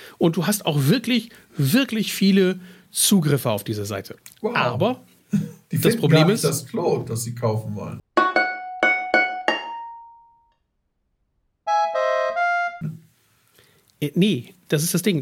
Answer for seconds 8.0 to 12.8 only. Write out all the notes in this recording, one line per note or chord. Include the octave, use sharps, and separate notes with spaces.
F#4
F#5
F#5
F#5
A#5
E5 G#5
C5 D#5 E5
F5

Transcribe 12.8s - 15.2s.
Ne? Äh, nee, das ist das Ding.